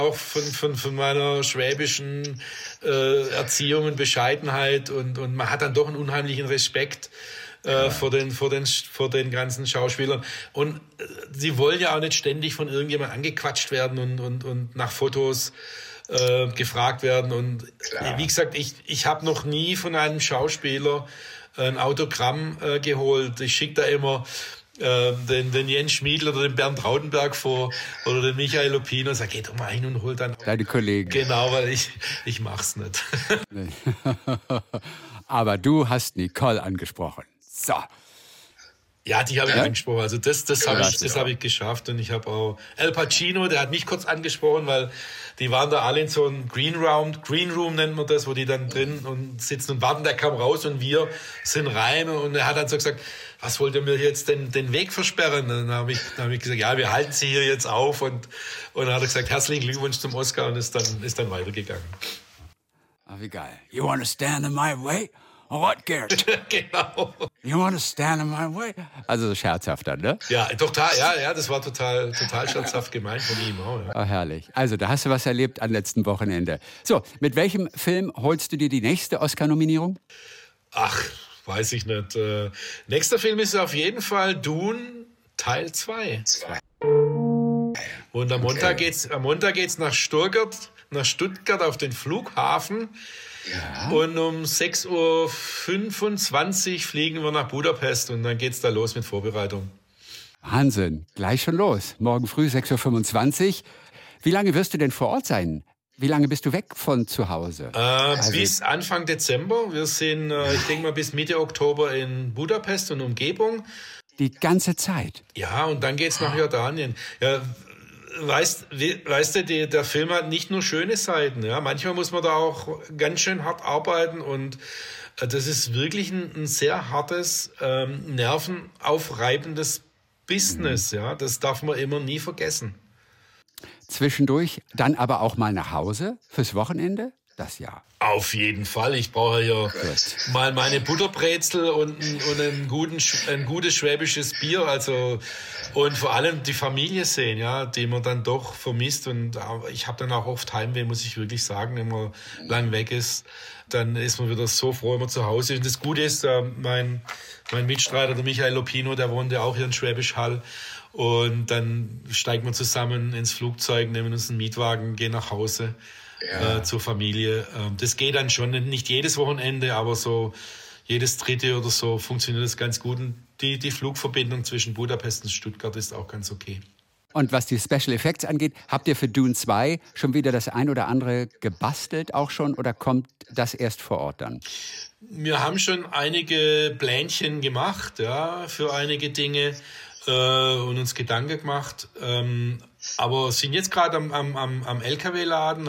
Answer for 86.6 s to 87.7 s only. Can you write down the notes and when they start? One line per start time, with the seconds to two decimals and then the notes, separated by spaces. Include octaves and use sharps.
86.82 D3 A4 A#4
87.14 A#3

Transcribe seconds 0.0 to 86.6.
auch von, von, von meiner schwäbischen äh, Erziehung und Bescheidenheit und, und man hat dann doch einen unheimlichen Respekt äh, vor, den, vor, den, vor den ganzen Schauspielern. Und äh, sie wollen ja auch nicht ständig von irgendjemand angequatscht werden und, und, und nach Fotos äh, gefragt werden. Und Klar. wie gesagt, ich, ich habe noch nie von einem Schauspieler ein Autogramm äh, geholt. Ich schicke da immer äh, den, den Jens Schmiedl oder den Bernd Rautenberg vor oder den Michael Lupino und sage, geh doch mal hin und hol dann deine Kollegen. Genau, weil ich, ich mach's nicht. Aber du hast Nicole angesprochen. So. Ja, die habe ich ja? angesprochen. Also das, das habe ich, das habe ich geschafft. Und ich habe auch El Pacino, der hat mich kurz angesprochen, weil die waren da alle in so einem Green Room, Green Room nennt man das, wo die dann drin und sitzen und warten. Der kam raus und wir sind rein und er hat dann so gesagt, was wollt ihr mir jetzt den, den Weg versperren? Und dann habe ich, dann hab ich gesagt, ja, wir halten sie hier jetzt auf und, und dann hat er gesagt, herzlichen Glückwunsch zum Oscar und ist dann, ist dann weitergegangen. Ah, wie geil. You wanna stand in my way? What, Gerd? genau. You want to stand in my way? Also scherzhafter, ne? Ja, total, ja, ja, das war total, total scherzhaft gemeint von ihm auch. Ja. Oh, herrlich. Also, da hast du was erlebt am letzten Wochenende. So, mit welchem Film holst du dir die nächste Oscar-Nominierung? Ach, weiß ich nicht. Äh, nächster Film ist auf jeden Fall Dune Teil 2.